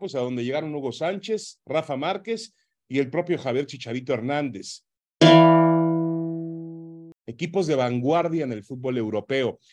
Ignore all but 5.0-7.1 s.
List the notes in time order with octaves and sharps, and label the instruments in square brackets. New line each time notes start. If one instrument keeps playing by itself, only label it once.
[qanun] E3 D5 F5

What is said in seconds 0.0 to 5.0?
Pues a donde llegaron Hugo Sánchez, Rafa Márquez y el propio Javier Chicharito Hernández,